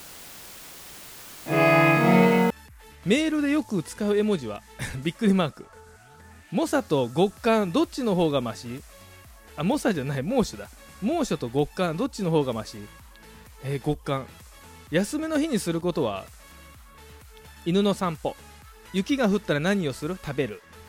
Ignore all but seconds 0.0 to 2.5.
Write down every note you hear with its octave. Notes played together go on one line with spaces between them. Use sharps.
D3 E3 G#4
F#3 A#3